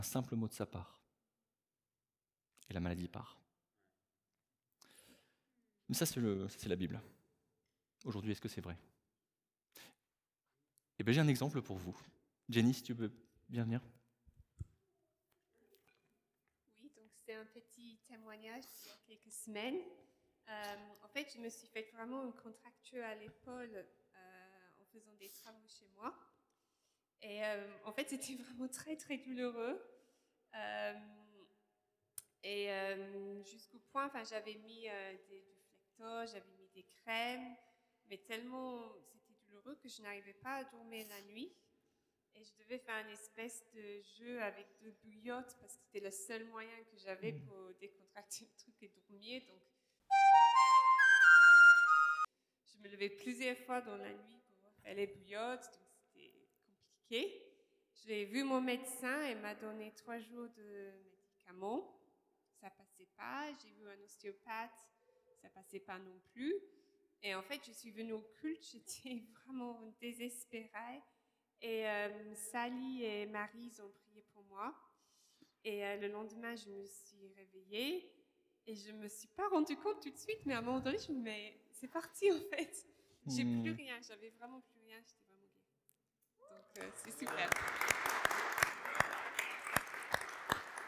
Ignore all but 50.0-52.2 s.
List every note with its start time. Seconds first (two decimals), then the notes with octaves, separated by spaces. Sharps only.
50.11 G5
50.33 A#5
50.55 C6
50.99 G#6
51.02 G6
51.21 G6
51.24 F6
51.76 F6
51.86 D#6